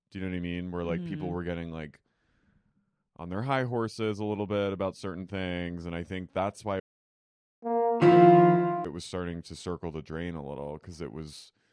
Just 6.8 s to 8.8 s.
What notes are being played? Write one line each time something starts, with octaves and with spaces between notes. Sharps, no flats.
A#3
D#3 F3 E4 F4